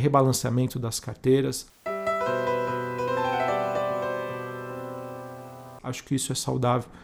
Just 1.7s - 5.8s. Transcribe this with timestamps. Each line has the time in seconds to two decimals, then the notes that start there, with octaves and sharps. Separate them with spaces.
1.86 G3 E5
2.07 E5
2.21 B4
2.26 B2 C5
2.47 B4
2.67 B2 B4
2.98 B4
3.08 C4 C5
3.17 A5
3.25 G5
3.33 F#5
3.40 E5
3.48 G3 D5
3.75 D5
3.89 B2
4.02 C5
4.29 B2
4.70 C4